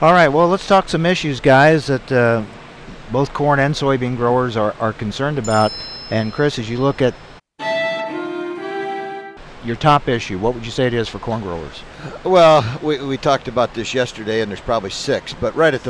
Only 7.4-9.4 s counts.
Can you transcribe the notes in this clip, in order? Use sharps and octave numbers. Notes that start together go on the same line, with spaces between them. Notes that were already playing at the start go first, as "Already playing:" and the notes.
E5 A5
D#4 F4
E4 G4